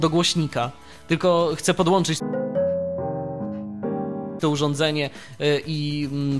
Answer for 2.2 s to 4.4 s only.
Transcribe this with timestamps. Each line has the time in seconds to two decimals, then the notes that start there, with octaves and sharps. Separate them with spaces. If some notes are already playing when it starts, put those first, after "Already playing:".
Already playing: C3 D#3 G#3 B3
2.33 C5
2.55 F2 C#5
2.98 C3 D#3
3.40 G#2
3.83 D#3 G3 A#3 C#4